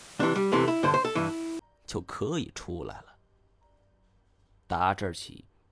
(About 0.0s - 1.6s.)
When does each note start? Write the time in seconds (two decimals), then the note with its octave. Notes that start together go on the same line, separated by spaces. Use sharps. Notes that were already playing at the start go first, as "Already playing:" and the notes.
0.19 C2 C3 E3 D4
0.36 G3
0.52 E2 C3 E3 A3
0.68 E4
0.83 G2 D3 C5
0.94 C5
1.05 A4
1.15 G2 E3 E4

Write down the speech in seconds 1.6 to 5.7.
就可以出来了。打这儿起，